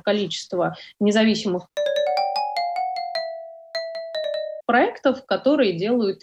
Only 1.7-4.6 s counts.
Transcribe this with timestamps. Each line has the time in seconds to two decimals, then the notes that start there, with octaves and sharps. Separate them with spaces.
1.77 D5
1.86 C#5
1.96 D5
2.07 F#5
2.17 G5
2.36 G#5
2.57 F5
2.76 F#5
2.96 F5
3.15 E5
3.75 E5
3.95 E5
4.15 D#5
4.24 D5
4.34 D#5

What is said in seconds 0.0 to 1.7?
количество независимых